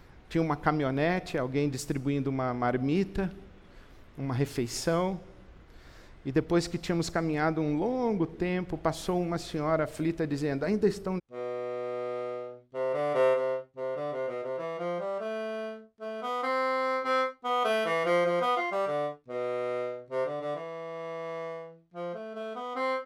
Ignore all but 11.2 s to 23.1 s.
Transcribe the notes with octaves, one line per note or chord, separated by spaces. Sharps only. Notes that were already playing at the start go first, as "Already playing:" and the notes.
B2
C3
D3
C3
C3
C3
D3
C3
B2
C3
E3
F3
G3
A3
A3
B3
C4
C4
B3
A3
E3
F3
F3
B3
F4
G3
D3
B2
C3
D3
D3
E3
F3
A3
A3
B3
C4